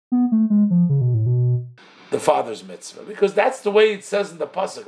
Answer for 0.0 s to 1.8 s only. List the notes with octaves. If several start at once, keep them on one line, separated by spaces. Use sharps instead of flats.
B3
A3
G#3
F3
C#3
B2
A2
B2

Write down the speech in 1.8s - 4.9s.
the father's mitzvah because that's the way it says in the pasuk.